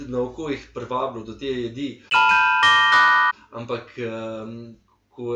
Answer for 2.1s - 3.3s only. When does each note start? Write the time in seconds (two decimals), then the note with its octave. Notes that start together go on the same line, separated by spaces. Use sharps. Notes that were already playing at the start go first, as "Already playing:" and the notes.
2.11 A5 B5 F6 D#7 E7 F#7
2.29 G6 D#7
2.63 D6 A#6 G7
2.92 B5 D6 D#6 F#6 A#6